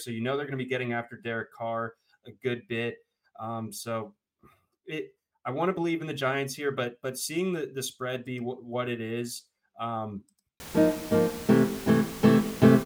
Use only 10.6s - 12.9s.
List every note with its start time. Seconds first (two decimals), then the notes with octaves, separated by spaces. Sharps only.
10.74 F3 A#3 D#4
11.11 F3 A#3 D#4
11.49 C3 E3 A3
11.86 C3 E3 A3
12.23 C3 E3 A3
12.62 C3 E3 A3